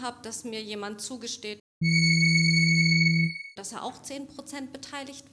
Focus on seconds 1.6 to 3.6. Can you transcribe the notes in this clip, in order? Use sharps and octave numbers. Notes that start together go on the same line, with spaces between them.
E3 C#7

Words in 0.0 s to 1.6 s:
habe, dass mir jemand zugesteht,